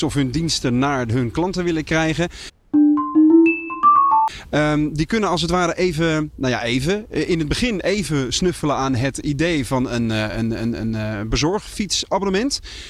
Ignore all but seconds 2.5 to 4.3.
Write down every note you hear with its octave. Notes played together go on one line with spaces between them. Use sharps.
D4
C6
D#4
E4
E7
C6
D6
C#6
A5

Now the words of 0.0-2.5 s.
of hun diensten naar hun klanten willen krijgen.